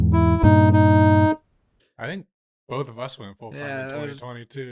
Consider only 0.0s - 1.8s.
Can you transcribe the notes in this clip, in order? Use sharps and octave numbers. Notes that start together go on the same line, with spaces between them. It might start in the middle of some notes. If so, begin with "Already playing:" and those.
Already playing: E2 G#2
E4
G2 A#2 D#4
D#4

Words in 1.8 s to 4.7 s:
I think both of us went full time Yeah, in that was- 2022.